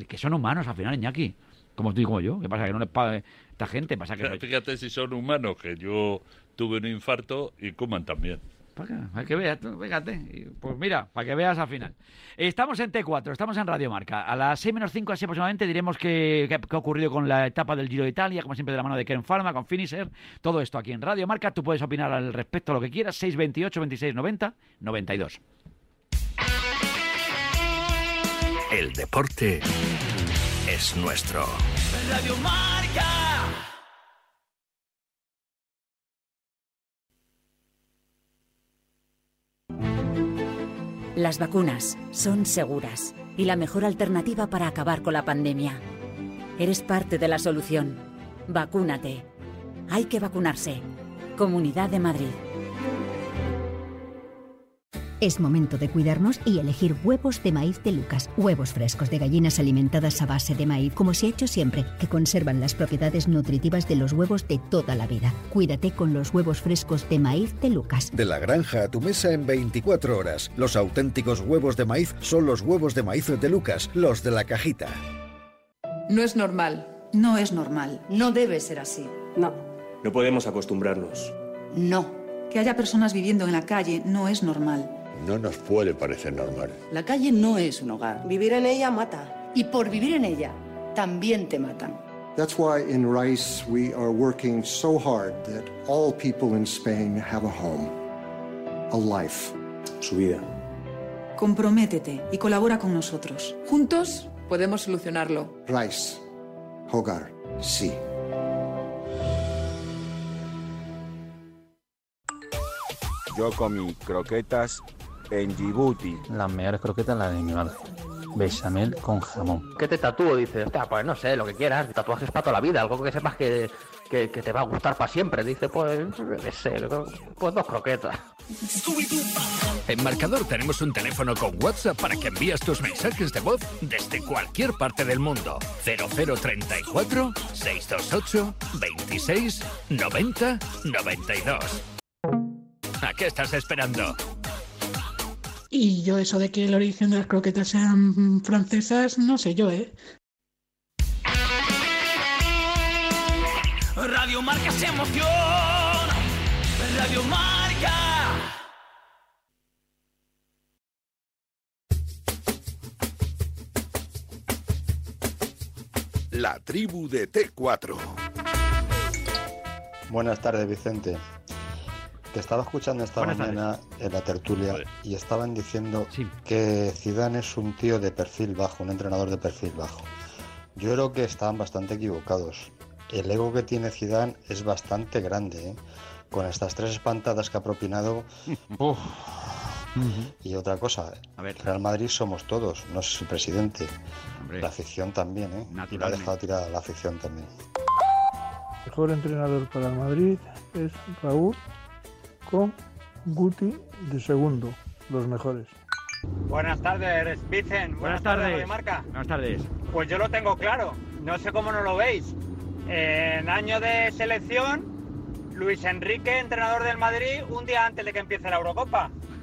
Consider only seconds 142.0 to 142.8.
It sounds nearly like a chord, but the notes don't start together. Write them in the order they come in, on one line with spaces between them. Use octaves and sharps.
E3 C#3 A#3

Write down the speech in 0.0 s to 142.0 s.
Que son humanos al final, Iñaki. Como tú y como yo. ¿Qué pasa? Que no les paga esta gente. Pasa que... Fíjate si son humanos, que yo tuve un infarto y coman también. Para que, para que veas, tú, fíjate. Pues mira, para que veas al final. Estamos en T4, estamos en Radio Marca. A las 6 menos 5 así aproximadamente diremos qué, qué- qué ha ocurrido con la etapa del Giro de Italia, como siempre de la mano de Ken Pharma, con Finisher. Todo esto aquí en Radio Marca. Tú puedes opinar al respecto lo que quieras. 628 26 90 92. El deporte es nuestro. Radio Marca. Las vacunas son seguras y la mejor alternativa para acabar con la pandemia. Eres parte de la solución. Vacúnate. Hay que vacunarse. Comunidad de Madrid. Es momento de cuidarnos y elegir huevos de maíz de Lucas. Huevos frescos de gallinas alimentadas a base de maíz, como se ha hecho siempre, que conservan las propiedades nutritivas de los huevos de toda la vida. Cuídate con los huevos frescos de maíz de Lucas. De la granja a tu mesa en 24 horas. Los auténticos huevos de maíz son los huevos de maíz de Lucas, los de la cajita. No es normal. No es normal. No debe ser así. No. No podemos acostumbrarnos. No. Que haya personas viviendo en la calle no es normal. No nos puede parecer normal. La calle no es un hogar. Vivir en ella mata. Y por vivir en ella, también te matan. That's why in Rice we are working so hard that all people in Spain have a home, a life. Su vida. Comprométete y colabora con nosotros. Juntos podemos solucionarlo. Rice, hogar, sí. Yo comí croquetas en Djibouti. Las mejores croquetas las de mi madre. Bechamel con jamón. ¿Qué te tatúo? Dice, hostia, pues no sé, lo que quieras. Tatuajes para toda la vida, algo que sepas que, que, que te va a gustar para siempre. Dice, pues, qué sé, pues dos croquetas. En Marcador tenemos un teléfono con WhatsApp para que envíes tus mensajes de voz desde cualquier parte del mundo. 0034 628 26 90 92.